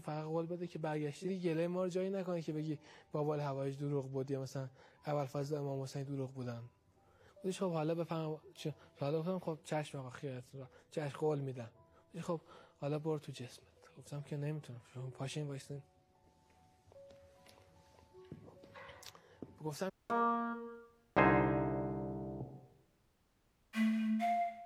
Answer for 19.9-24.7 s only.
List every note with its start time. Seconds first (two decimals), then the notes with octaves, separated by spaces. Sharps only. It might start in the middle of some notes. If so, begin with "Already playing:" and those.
20.10 A#3
21.17 C2 D3 D#4 C5 G#5
23.75 A3
24.20 F5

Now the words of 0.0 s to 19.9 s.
فقط قول بده که برگشتی گله ما رو جایی نکنی که بگی بابال هوایج دروغ بود یا مثلا اول فضل امام حسین دروغ بودن. گفتش خب حالا بفهم حالا گفتم خب چشم آقا خیرت رو چشم قول میدم. خب حالا برو تو جسمت. گفتم که نمی‌تونم. پاشین وایسین. گفتم